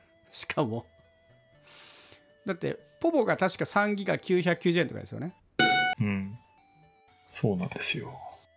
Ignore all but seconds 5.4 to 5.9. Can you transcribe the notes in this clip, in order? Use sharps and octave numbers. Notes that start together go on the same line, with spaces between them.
F#5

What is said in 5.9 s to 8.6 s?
うん。そうなんですよ。